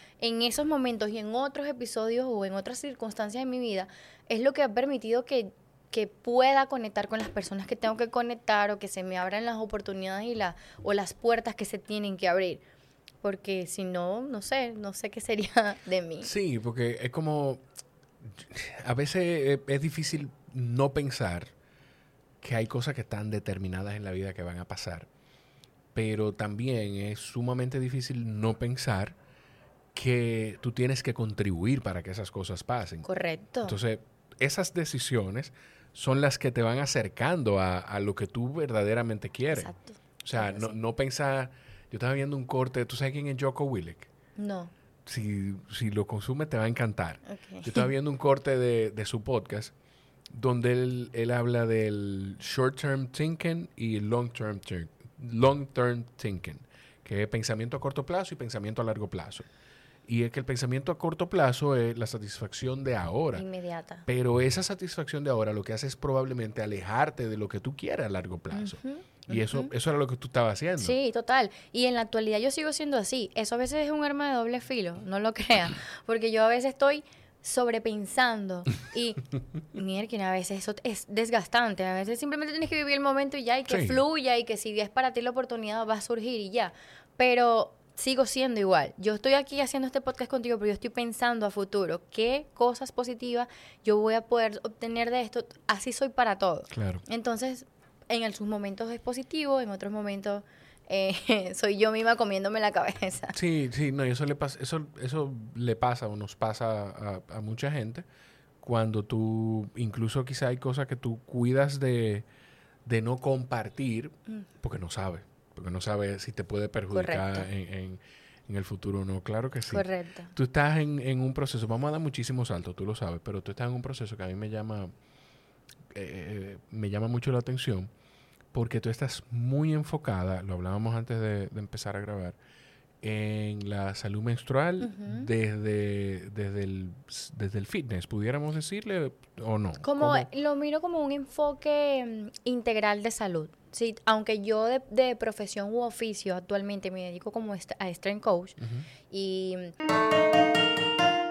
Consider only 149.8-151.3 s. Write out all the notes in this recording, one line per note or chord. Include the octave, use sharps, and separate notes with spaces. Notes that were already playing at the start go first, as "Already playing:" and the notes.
Already playing: D#4
A3 D5
D#4 D#5
D#4 F5
A#4
A#4
F4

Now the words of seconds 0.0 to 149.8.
en esos momentos y en otros episodios o en otras circunstancias de mi vida es lo que ha permitido que que pueda conectar con las personas que tengo que conectar o que se me abran las oportunidades y la, o las puertas que se tienen que abrir. Porque si no, no sé, no sé qué sería de mí. Sí, porque es como, a veces es difícil no pensar que hay cosas que están determinadas en la vida que van a pasar. Pero también es sumamente difícil no pensar que tú tienes que contribuir para que esas cosas pasen. Correcto. Entonces, esas decisiones son las que te van acercando a, lo que tú verdaderamente quieres. Exacto. O sea, no, no pensar... Yo estaba viendo un corte, ¿tú sabes quién es Joko Willek? No. Si, si lo consumes te va a encantar. Yo estaba viendo un corte de, de su podcast donde él, él, habla del short-term thinking y long-term long term thinking, que es pensamiento a corto plazo y pensamiento a largo plazo. Y es que el pensamiento a corto plazo es la satisfacción de ahora. Inmediata. Pero esa satisfacción de ahora lo que hace es probablemente alejarte de lo que tú quieres a largo plazo. y eso, eso era lo que tú estabas haciendo. Sí, total. Y en la actualidad yo sigo siendo así. Eso a veces es un arma de doble filo, no lo creas. Porque yo a veces estoy sobrepensando y mierda, a veces eso es desgastante, a veces simplemente tienes que vivir el momento y ya y que fluya y que si es para ti la oportunidad va a surgir y ya, pero sigo siendo igual. Yo estoy aquí haciendo este podcast contigo, pero yo estoy pensando a futuro qué cosas positivas yo voy a poder obtener de esto. Así soy para todo. Claro. Entonces, en sus momentos es positivo, en otros momentos eh, soy yo misma comiéndome la cabeza. Sí, sí, no, eso le pasa, eso, eso le pasa o nos pasa a, mucha gente cuando tú, incluso quizá hay cosas que tú cuidas de, de no compartir mm. porque no sabes, porque no sabes si te puede perjudicar en, en, el futuro o no. Claro que sí. Correcto. Tú estás en, en, un proceso, vamos a dar muchísimos saltos, tú lo sabes, pero tú estás en un proceso que a mí me llama, eh, eh, me llama mucho la atención porque tú estás muy enfocada, lo hablábamos antes de, empezar a grabar, en la salud menstrual desde, desde, el, desde el fitness, pudiéramos decirle o no. Como lo miro como un enfoque mm, integral de salud. Sí, aunque yo de, profesión u oficio actualmente me dedico como a strength coach y